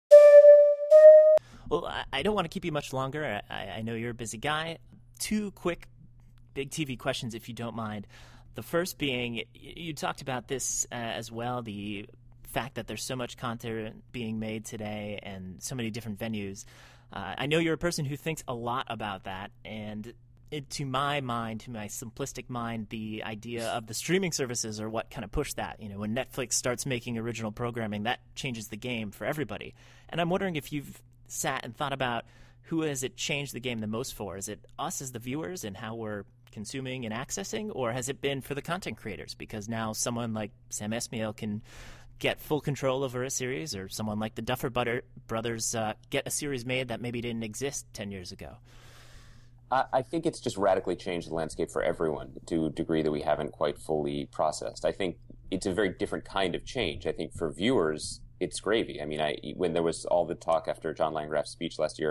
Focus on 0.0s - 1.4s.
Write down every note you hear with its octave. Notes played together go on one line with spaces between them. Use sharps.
D5
D#5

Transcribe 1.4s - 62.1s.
Well, I, I don't want to keep you much longer. I, I know you're a busy guy. Two quick big TV questions, if you don't mind. The first being, you talked about this uh, as well, the fact that there's so much content being made today and so many different venues. Uh, I know you're a person who thinks a lot about that, and it, to my mind, to my simplistic mind, the idea of the streaming services are what kind of push that. You know, when Netflix starts making original programming, that changes the game for everybody. And I'm wondering if you've sat and thought about who has it changed the game the most for? Is it us as the viewers and how we're consuming and accessing, or has it been for the content creators? Because now someone like Sam Esmail can get full control over a series, or someone like the Duffer Brothers uh, get a series made that maybe didn't exist 10 years ago? I think it's just radically changed the landscape for everyone to a degree that we haven't quite fully processed. I think it's a very different kind of change. I think for viewers, it's gravy. I mean, I when there was all the talk after John Landgraf's speech last year